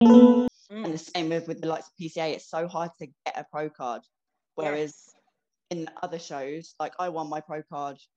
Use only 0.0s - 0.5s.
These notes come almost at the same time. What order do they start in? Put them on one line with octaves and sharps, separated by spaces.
A#3 A4 B4 B3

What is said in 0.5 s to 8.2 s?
Mm, And the same with, with the likes of PCA, it's so hard to get a pro card. Whereas yes. in other shows, like I won my pro card